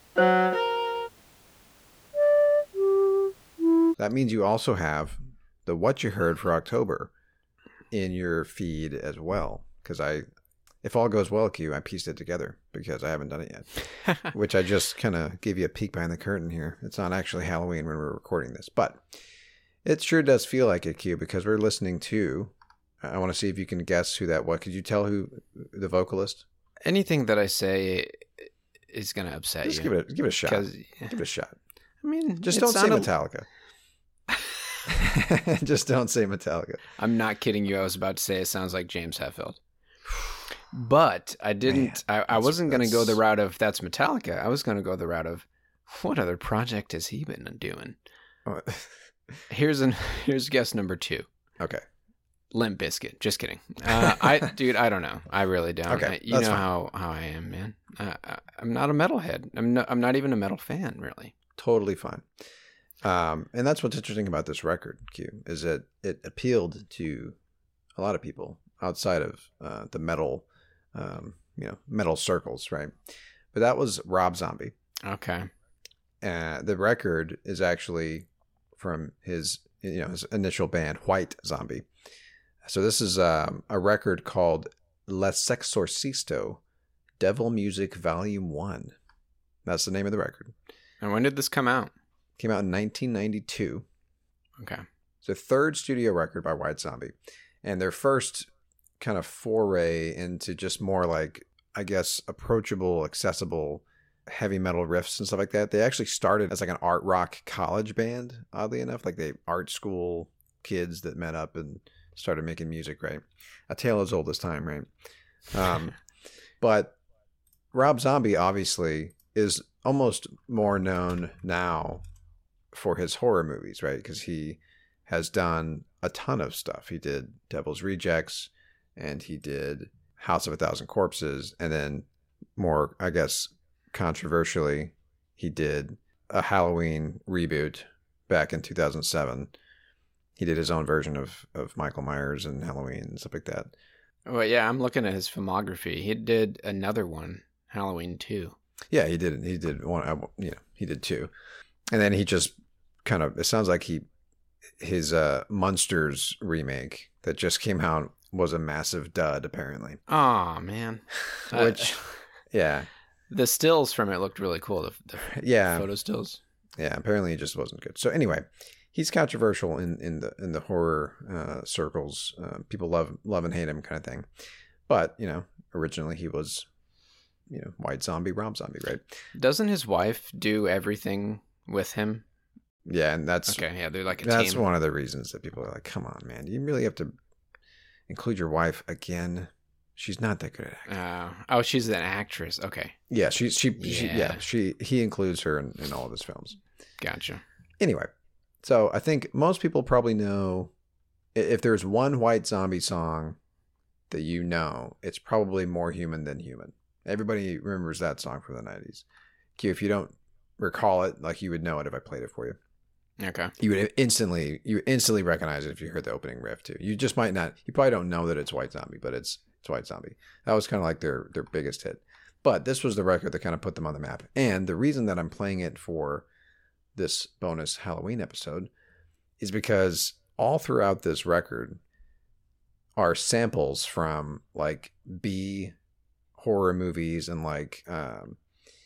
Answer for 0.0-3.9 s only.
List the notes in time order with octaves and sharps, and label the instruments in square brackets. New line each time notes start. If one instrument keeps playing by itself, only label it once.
[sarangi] F#3 [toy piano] C5
[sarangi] A#4
[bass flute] D5
G4
E4